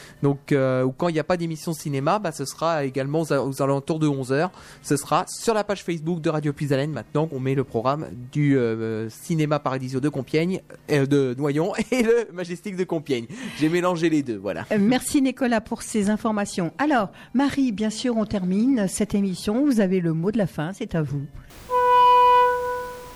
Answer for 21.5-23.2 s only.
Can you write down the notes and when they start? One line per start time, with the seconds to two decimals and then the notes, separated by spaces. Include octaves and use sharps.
21.71 B4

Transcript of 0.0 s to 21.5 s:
Donc, ou quand il n'y a pas d'émission cinéma, bah, ce sera également aux, aux alentours de 11h. Ce sera sur la page Facebook de Radio Puisalène maintenant qu'on met le programme du euh, cinéma Paradisio de Compiègne, euh, de Noyon et le Majestic de Compiègne. J'ai mélangé les deux, voilà. Euh, Merci Nicolas pour ces informations. Alors, Marie, bien sûr, on termine cette émission. Vous avez le mot de la fin, c'est à vous.